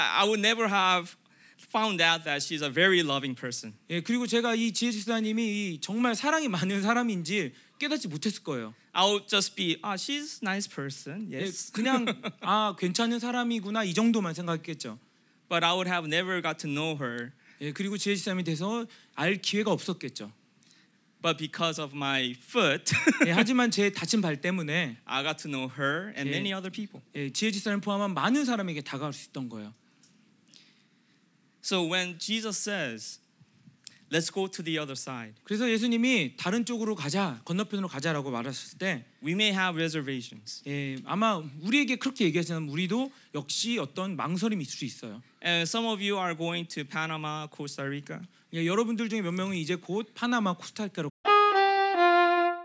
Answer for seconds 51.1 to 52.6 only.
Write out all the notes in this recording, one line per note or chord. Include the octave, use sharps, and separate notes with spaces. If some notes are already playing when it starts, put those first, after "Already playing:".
G#4
G4
F4